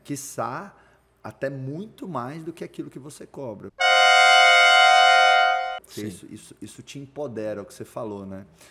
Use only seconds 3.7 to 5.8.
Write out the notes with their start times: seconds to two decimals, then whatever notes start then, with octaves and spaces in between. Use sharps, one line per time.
3.81 C5 D#5 F5 F#5